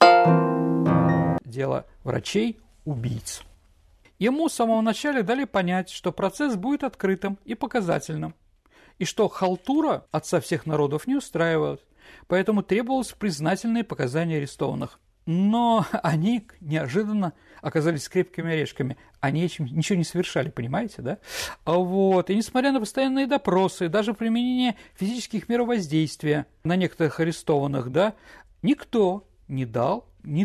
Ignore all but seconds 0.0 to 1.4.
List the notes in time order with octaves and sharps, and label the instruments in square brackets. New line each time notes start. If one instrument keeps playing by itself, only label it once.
[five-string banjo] F3 F5 [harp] A#4
[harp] E3 A#3 C4
D#1 F2
A#6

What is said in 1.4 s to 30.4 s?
дело врачей-убийц. Ему с самого начала дали понять, что процесс будет открытым и показательным, и что халтура отца всех народов не устраивает, поэтому требовалось признательные показания арестованных– но они неожиданно оказались крепкими орешками. Они ничего не совершали, понимаете, да? А вот. И несмотря на постоянные допросы, даже применение физических мер воздействия на некоторых арестованных, да, никто не дал ни